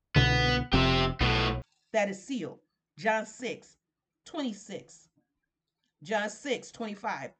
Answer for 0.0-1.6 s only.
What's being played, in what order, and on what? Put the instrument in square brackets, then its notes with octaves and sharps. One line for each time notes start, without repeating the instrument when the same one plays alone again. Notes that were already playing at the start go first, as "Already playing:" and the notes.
[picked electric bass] C2 B2 D3 [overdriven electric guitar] B3
[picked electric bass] F1 F2 C3 [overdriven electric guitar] G4 E5
[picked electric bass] B1 [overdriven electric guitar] A2 B3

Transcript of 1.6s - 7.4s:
that is sealed. John 6, 26. John 6, 25.